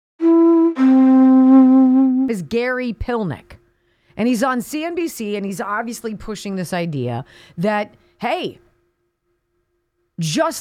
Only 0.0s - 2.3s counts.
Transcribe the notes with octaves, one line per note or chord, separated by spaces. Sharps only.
E4
C4